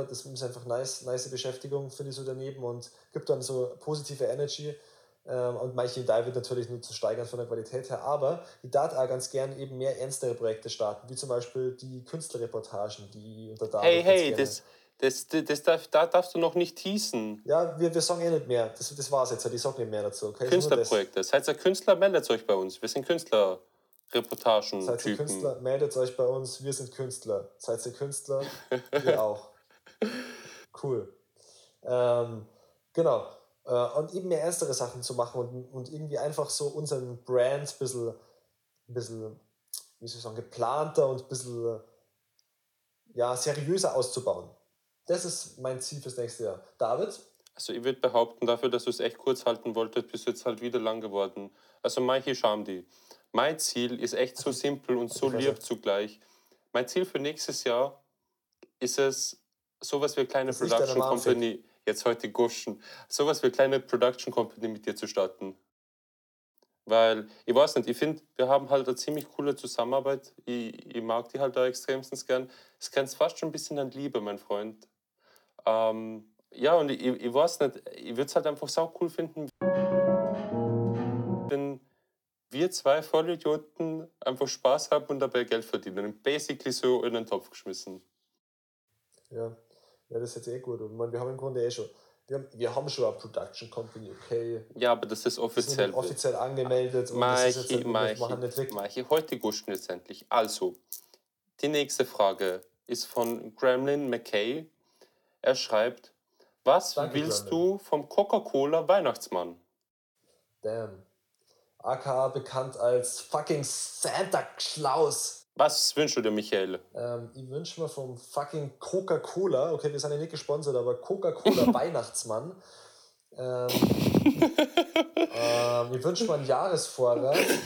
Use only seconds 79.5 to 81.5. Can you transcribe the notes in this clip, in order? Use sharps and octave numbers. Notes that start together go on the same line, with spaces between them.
F#3 C#5
F#3
F#3 C#5
F#3 E4
G#3
G#3
A#2
A#2
F#3
B2
B2
F#3